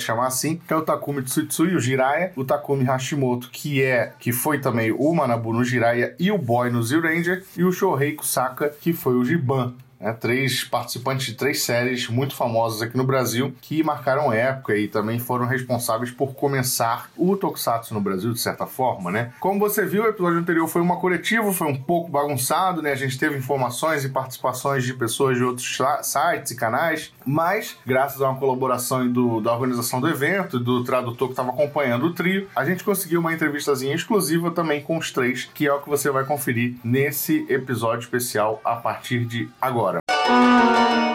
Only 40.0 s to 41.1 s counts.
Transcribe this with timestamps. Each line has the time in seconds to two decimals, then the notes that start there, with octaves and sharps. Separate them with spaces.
40.09 A4 D5 F#5
40.25 B3 F#4
40.42 A4 D5 F#5
40.58 A#3 F#4
40.74 A4 D5 F#5
40.91 D#4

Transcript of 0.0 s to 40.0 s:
chamar assim, que é o Takumi Tsutsui, o Jiraiya, o Takumi Hashimoto, que é que foi também o Manabu no Jiraiya e o Boy no Z-Ranger, e o Shohei Kusaka, que foi o Giban né, três participantes de três séries muito famosas aqui no Brasil que marcaram época e também foram responsáveis por começar o Tokusatsu no Brasil, de certa forma, né? Como você viu, o episódio anterior foi uma coletiva, foi um pouco bagunçado, né? A gente teve informações e participações de pessoas de outros sites e canais, mas graças a uma colaboração do, da organização do evento, do tradutor que estava acompanhando o trio, a gente conseguiu uma entrevistazinha exclusiva também com os três, que é o que você vai conferir nesse episódio especial a partir de agora agora.